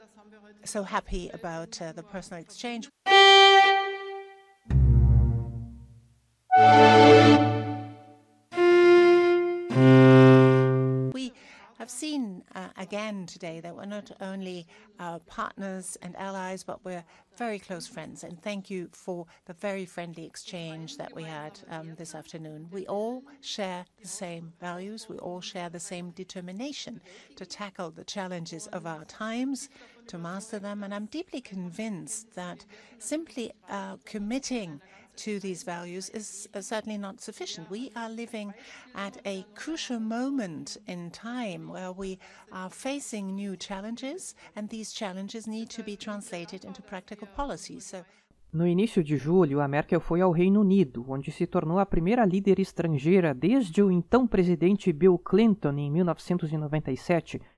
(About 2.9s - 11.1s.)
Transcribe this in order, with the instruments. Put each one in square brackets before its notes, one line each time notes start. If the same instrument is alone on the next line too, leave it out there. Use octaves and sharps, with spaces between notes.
[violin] G4
[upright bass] C2 [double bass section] A#2
[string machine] A2 D4 A4 [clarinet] F#5
[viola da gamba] F4
C3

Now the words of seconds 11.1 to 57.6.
We have seen uh, again today that we're not only partners and allies, but we're very close friends. And thank you for the very friendly exchange that we had um, this afternoon. We all share the same values. We all share the same determination to tackle the challenges of our times, to master them. And I'm deeply convinced that simply uh, committing to these values is uh, certainly not sufficient. We are living at a crucial moment in time where we are facing new challenges, and these challenges need to be translated into practical policies. So No início de julho, a Merkel foi ao Reino Unido, onde se tornou a primeira líder estrangeira desde o então presidente Bill Clinton em 1997